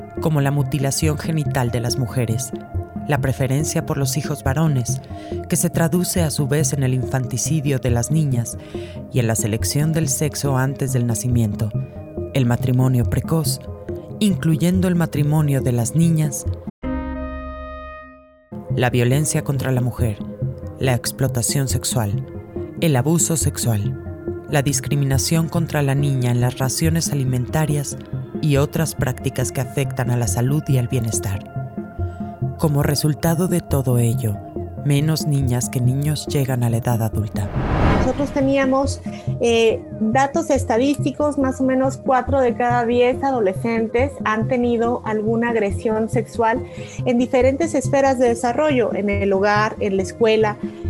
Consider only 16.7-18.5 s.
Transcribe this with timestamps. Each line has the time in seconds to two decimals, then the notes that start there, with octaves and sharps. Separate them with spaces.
16.84 D1 C2 C4 D#4
17.15 D#5